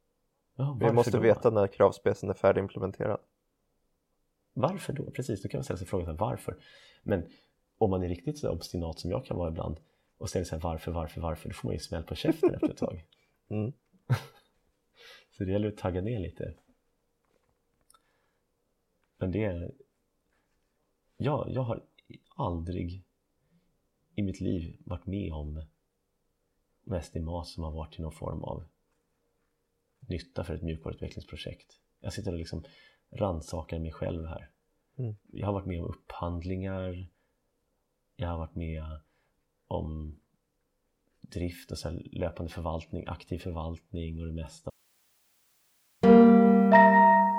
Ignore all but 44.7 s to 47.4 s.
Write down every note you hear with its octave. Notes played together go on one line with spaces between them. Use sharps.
G3 A#3
E5 A#5 A#6